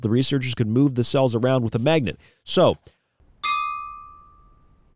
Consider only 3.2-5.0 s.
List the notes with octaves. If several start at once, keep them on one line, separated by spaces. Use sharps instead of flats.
D6 D#6 C7 D#7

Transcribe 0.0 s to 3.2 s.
the researchers could move the cells around with a magnet. So,